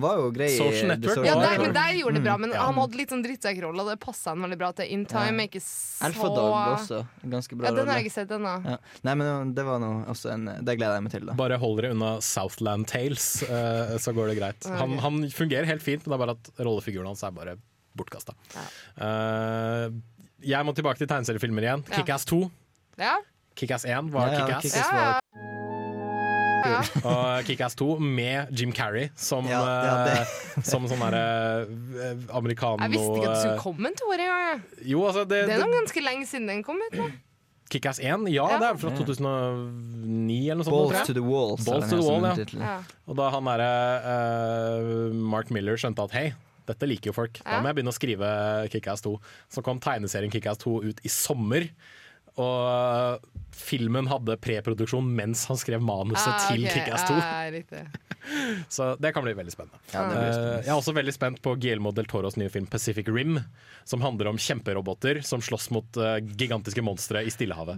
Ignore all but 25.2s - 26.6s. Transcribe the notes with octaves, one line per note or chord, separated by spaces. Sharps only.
A2 G#3 B3 G#5
A5
G#5